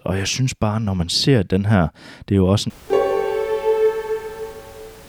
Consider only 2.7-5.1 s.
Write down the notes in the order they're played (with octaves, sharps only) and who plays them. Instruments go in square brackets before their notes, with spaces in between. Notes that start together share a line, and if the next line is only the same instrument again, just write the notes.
[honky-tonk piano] G4 C#5 [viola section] A4